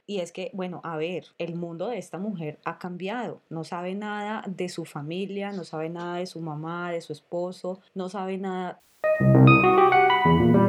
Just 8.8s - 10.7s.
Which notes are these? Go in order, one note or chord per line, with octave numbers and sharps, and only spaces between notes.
D#5
C2
C2
D#6
F#4
G4
F#5
B5
E2
A#2
G3